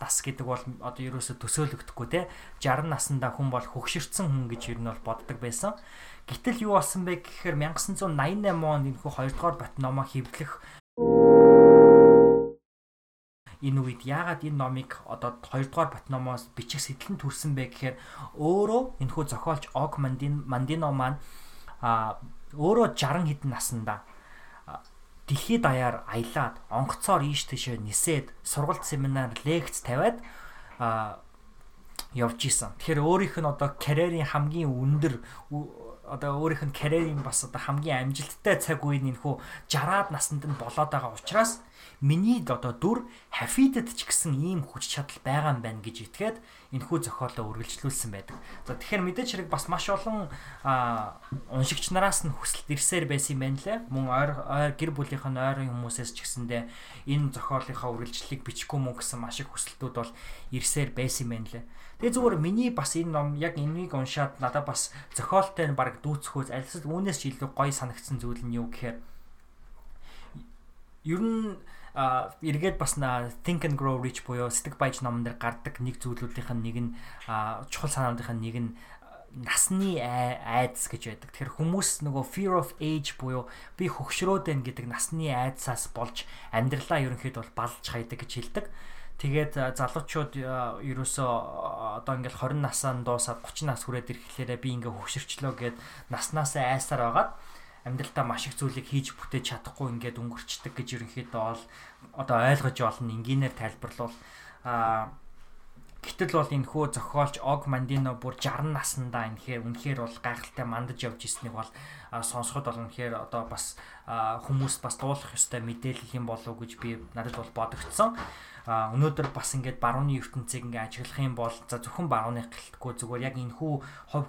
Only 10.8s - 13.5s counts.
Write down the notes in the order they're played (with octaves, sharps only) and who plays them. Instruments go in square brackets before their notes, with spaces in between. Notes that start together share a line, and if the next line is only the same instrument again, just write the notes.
[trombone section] B1 E3 A#3 C#4 G4 A#4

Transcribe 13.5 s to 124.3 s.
энэ үед яагаад энэ номыг одоо 2 дугаар бат номоос бичих сэтлэн төрсэн бэ гэхээр өөрөө энэхүү зохиолч Og Mandino маань а өөрөө 60 хэдэн наснда дэлхийд даяар аялаад онгоцоор ийш тийшээ нисээд сургалт семинар лекц тавиад явж исэн. Тэгэхээр өөрийнх нь одоо карьерийн хамгийн өндөр одоо өөрийнх нь карьерийн бас одоо хамгийн амжилттай цаг үеийн энэхүү 60-аад наснд нь болоод байгаа учраас миний одоо дүр хафидэд ч гэсэн ийм хүч чадал байгаа юм байна гэж итгээд энэхүү зохиолоо үргэлжлүүлсэн байдаг. За тэгэхээр мэдээж хэрэг бас маш олон уншигч нараас нь хүсэлт ирсээр байсан юм байна лээ. Мөн ойр ойр гэр бүлийнх нь ойрын хүмүүсээс ч гэсэндээ энэ зохиолынхаа үргэлжлэлийг бичихгүй мөн гэсэн маш их хүсэлтүүд бол ирсээр байсан юм байна лээ. Тэгээ зүгээр миний бас энэ ном яг энийг уншаад надад бас зохиолтой нь баг дүүцхөөс альсэл үүнээс ч илүү гоё санагдсан зүйл нь юу гэхээр ер нь эргээд бас Think and Grow Rich буюу сэтг баяж номон дээр гардаг нэг зүйлүүдийнх нь нэг нь чухал санаандынх нь нэг нь насны айдас гэж байдаг. Тэгэхээр хүмүүс нөгөө fear of age буюу би хөгшрөөд байна гэдэг насны айдсаас болж амьдралаа ерөнхийдөө бол балж хайдаг гэж хэлдэг. Тэгээд залуучууд ерөөсөө одоо ингээл 20 насаа дуусаад 30 нас хүрээд ирэхлээрээ би ингээ хөгшөрчлөө гэд наснаасаа айсаар байгаад амьдралдаа маш их зүйлийг хийж бүтээж чадахгүй ингээд өнгөрчдөг гэж ерөнхийдөө бол одоо ойлгож олно энгийнээр тайлбарлавал а Гэтэл бол энэ хөө зохиолч Og Mandino бүр 60 наснда энэхээр үнэхээр бол гайхалтай мандаж явж ирснийг бол сонсоход бол үнэхээр одоо бас хүмүүс бас дуулах ёстой мэдээлэл юм болов уу гэж би надад бол бодогдсон. Өнөөдөр бас ингээд барууны ертөнцийг ингээд ажиглах юм бол за зөвхөн барууны гэлтгүй зүгээр яг энэ хүү хов